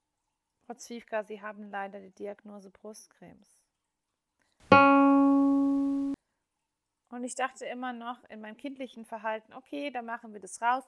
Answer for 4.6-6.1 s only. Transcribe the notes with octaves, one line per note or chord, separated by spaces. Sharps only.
C#4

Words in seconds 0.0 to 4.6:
Frau Zwiefka, Sie haben leider die Diagnose Brustkrebs.